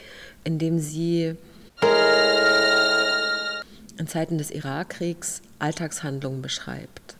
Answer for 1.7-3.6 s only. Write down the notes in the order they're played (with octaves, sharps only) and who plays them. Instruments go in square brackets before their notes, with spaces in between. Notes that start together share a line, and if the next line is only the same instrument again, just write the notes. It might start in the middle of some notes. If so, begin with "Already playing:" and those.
[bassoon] A2 [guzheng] G#3 [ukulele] A#4 [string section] F6 A#6